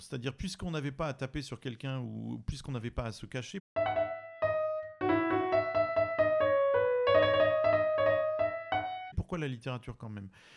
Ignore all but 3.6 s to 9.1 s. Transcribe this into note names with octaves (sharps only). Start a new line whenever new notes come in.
E5
F#5
E5
D#5
F#4
E4
F#4
E5
E5
E5
D#5
C#5
B4
C#5
D#5
C#5
C#5
D#5
E5
D#5
C#5
D#5
E5
F#5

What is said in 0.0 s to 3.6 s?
C'est-à-dire, puisqu'on n'avait pas à taper sur quelqu'un ou puisqu'on n'avait pas à se cacher,